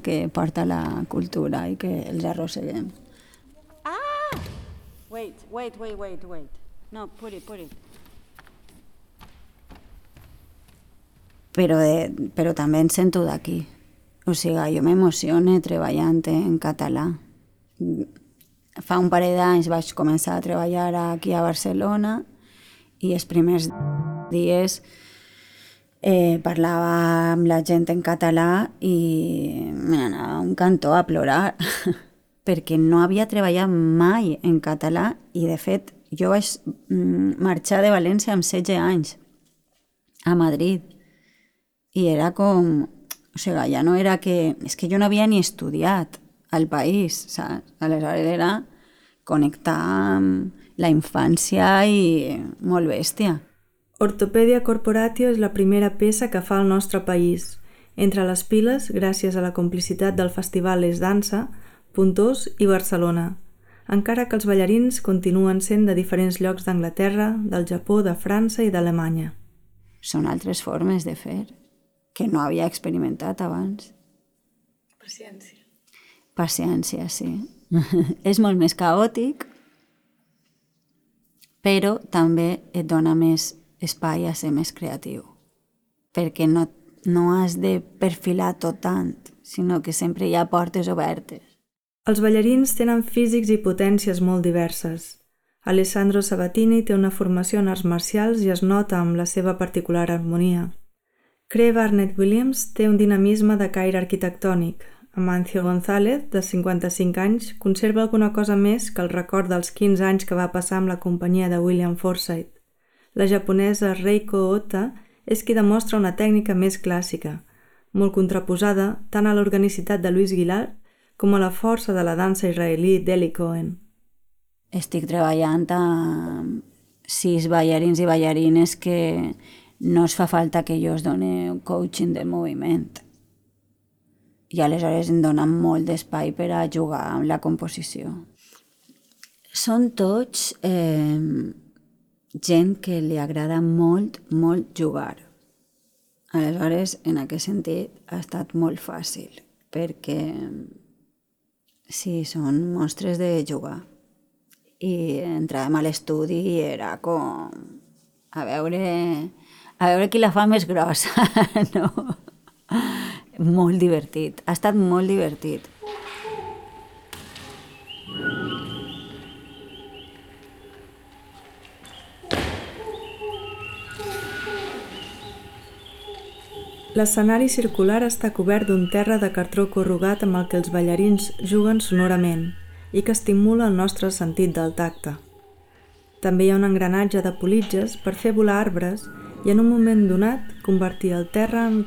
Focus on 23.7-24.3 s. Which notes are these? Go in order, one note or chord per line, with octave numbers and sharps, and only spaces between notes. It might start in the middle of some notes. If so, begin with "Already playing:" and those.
Already playing: G#1 G2 F3
D3
D#3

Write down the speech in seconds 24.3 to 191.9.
dies eh, parlava amb la gent en català i a un cantó a plorar perquè no havia treballat mai en català i de fet jo vaig mm, marxar de València amb 16 anys a Madrid i era com o sigui, ja no era que... És que jo no havia ni estudiat al país, saps? Aleshores era connectar amb la infància i molt bèstia. Ortopèdia Corporatio és la primera peça que fa el nostre país. Entre les piles, gràcies a la complicitat del Festival Es Dansa, Puntós i Barcelona, encara que els ballarins continuen sent de diferents llocs d'Anglaterra, del Japó, de França i d'Alemanya. Són altres formes de fer que no havia experimentat abans. Paciència. Paciència, sí. és molt més caòtic, però també et dona més espai a ser més creatiu, perquè no, no has de perfilar tot tant, sinó que sempre hi ha portes obertes. Els ballarins tenen físics i potències molt diverses. Alessandro Sabatini té una formació en arts marcials i es nota amb la seva particular harmonia. Cree Barnett Williams té un dinamisme de caire arquitectònic, Amancio González, de 55 anys, conserva alguna cosa més que el record dels 15 anys que va passar amb la companyia de William Forsythe. La japonesa Reiko Ota és qui demostra una tècnica més clàssica, molt contraposada tant a l'organicitat de Luis Guillard com a la força de la dansa israelí d'Eli Cohen. Estic treballant amb sis ballarins i ballarines que no es fa falta que jo es doni coaching de moviment i aleshores em dona molt d'espai per a jugar amb la composició. Són tots eh, gent que li agrada molt, molt jugar. Aleshores, en aquest sentit, ha estat molt fàcil, perquè sí, són monstres de jugar. I entràvem a l'estudi i era com a veure, a veure qui la fa més grossa, no? Molt divertit. Ha estat molt divertit. L'escenari circular està cobert d'un terra de cartró corrugat amb el que els ballarins juguen sonorament i que estimula el nostre sentit del tacte. També hi ha un engranatge de politges per fer volar arbres i en un moment donat convertir el terra en